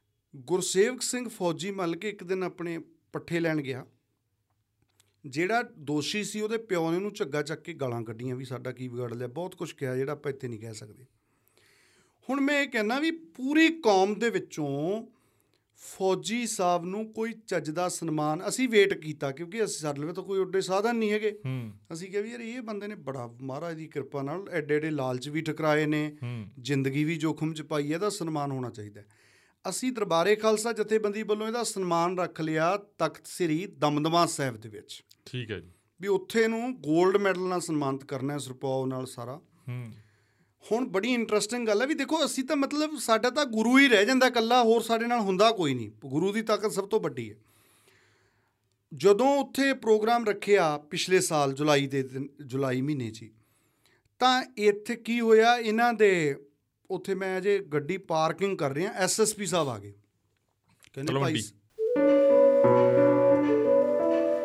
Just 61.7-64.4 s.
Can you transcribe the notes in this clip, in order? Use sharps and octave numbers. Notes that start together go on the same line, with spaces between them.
A4
B4
D4 C#5
B3
B2
D4
D4
A4
B3 C#5
D5
E4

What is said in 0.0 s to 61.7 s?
ਗੁਰਸੇਵਕ ਸਿੰਘ ਫੌਜੀ ਮੱਲ ਕੇ ਇੱਕ ਦਿਨ ਆਪਣੇ ਪੱਠੇ ਲੈਣ ਗਿਆ। ਜਿਹੜਾ ਦੋਸ਼ੀ ਸੀ, ਉਹਦੇ ਪਿਓ ਨੇ ਉਹਨੂੰ ਝੱਗਾ ਚੱਕ ਕੇ ਗਾਲਾਂ ਕੱਢੀਆਂ ਵੀ ਸਾਡਾ ਕੀ ਵਿਗਾੜ ਲਿਆ, ਬਹੁਤ ਕੁਝ ਕਿਹਾ, ਜਿਹੜਾ ਆਪਾਂ ਇੱਥੇ ਨਹੀਂ ਕਹਿ ਸਕਦੇ। ਹੁਣ ਮੈਂ ਇਹ ਕਹਿਣਾ ਵੀ ਪੂਰੀ ਕੌਮ ਦੇ ਵਿੱਚੋਂ ਫੌਜੀ ਸਾਹਿਬ ਨੂੰ ਕੋਈ ਚੱਜ ਦਾ ਸਨਮਾਨ ਅਸੀਂ ਵੇਟ ਕੀਤਾ ਕਿਉਂਕਿ ਅਸੀਂ ਸਾਡੇ ਲਈ ਤਾਂ ਕੋਈ ਓਡੇ ਸਾਧਨ ਨਹੀਂ ਹੈਗੇ। ਅਸੀਂ ਕਿਹਾ ਵੀ ਯਾਰ ਇਹ ਬੰਦੇ ਨੇ ਬੜਾ ਮਹਾਰਾਜ ਦੀ ਕਿਰਪਾ ਨਾਲ ਐਡੇ ਐਡੇ ਲਾਲਚ ਵੀ ਠਕਰਾਏ ਨੇ ਜ਼ਿੰਦਗੀ ਵੀ ਜੋਖਮ ਚ ਪਾਈ ਹੈ ਇਹਦਾ ਸਨਮਾਨ ਹੋਣਾ ਚਾਹੀਦਾ। ਅਸੀਂ ਦਰਬਾਰੇ ਖਾਲਸਾ ਜਥੇਬੰਦੀ ਵੱਲੋਂ ਇਹਦਾ ਸਨਮਾਨ ਰੱਖ ਲਿਆ ਤਖਤ ਸ੍ਰੀ ਦਮਦਮਾ ਸਾਹਿਬ ਦੇ ਵਿੱਚ। ਠੀਕ ਹੈ ਜੀ। ਵੀ ਉੱਥੇ ਨੂੰ 골ਡ ਮੈਡਲ ਨਾਲ ਸਨਮਾਨਿਤ ਕਰਨਾ ਹੈ ਸਰਪਾਉ ਨਾਲ ਸਾਰਾ। ਹੂੰ। ਹੁਣ ਬੜੀ ਇੰਟਰਸਟਿੰਗ ਗੱਲ ਹੈ ਵੀ ਦੇਖੋ ਅਸੀਂ ਤਾਂ ਮਤਲਬ ਸਾਡਾ ਤਾਂ ਗੁਰੂ ਹੀ ਰਹਿ ਜਾਂਦਾ ਇਕੱਲਾ ਹੋਰ ਸਾਡੇ ਨਾਲ ਹੁੰਦਾ ਕੋਈ ਨਹੀਂ। ਗੁਰੂ ਦੀ ਤਾਕਤ ਸਭ ਤੋਂ ਵੱਡੀ ਹੈ। ਜਦੋਂ ਉੱਥੇ ਪ੍ਰੋਗਰਾਮ ਰੱਖਿਆ ਪਿਛਲੇ ਸਾਲ ਜੁਲਾਈ ਦੇ ਜੁਲਾਈ ਮਹੀਨੇ 'ਚ ਤਾਂ ਇੱਥੇ ਕੀ ਹੋਇਆ ਇਹਨਾਂ ਦੇ ਉੱਥੇ ਮੈਂ ਅਜੇ ਗੱਡੀ ਪਾਰਕਿੰਗ ਕਰ ਰਿਹਾ ਐਸਐਸਪੀ ਸਾਹਿਬ ਆ ਗਏ। ਕਹਿੰਦੇ ਭਾਈ।